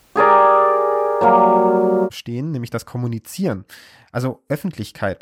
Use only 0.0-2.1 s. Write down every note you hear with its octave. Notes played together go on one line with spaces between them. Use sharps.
G4 G#4 A#4 D5
F#3 G3 A#3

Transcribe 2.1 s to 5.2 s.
stehen, nämlich das Kommunizieren. Also Öffentlichkeit